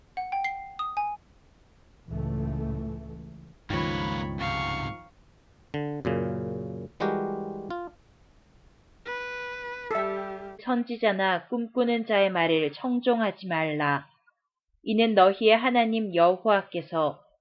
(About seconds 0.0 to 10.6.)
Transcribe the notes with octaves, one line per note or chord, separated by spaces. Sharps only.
F#5
G5
C7
D#6
G#5
C#2 A2 E3 A3
C#2 G2 D#3 F3 A#3 B4 C#5 B5
G#2 C3 F5 C#6
D3
F#2 A#2 C#3
E3 G3 G#3 F#4 G4 A#4
F4
B4
G3 G4 A4 E5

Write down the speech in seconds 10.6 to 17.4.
선지자나 꿈꾸는 자의 말을 청종하지 말라. 이는 너희의 하나님 여호와께서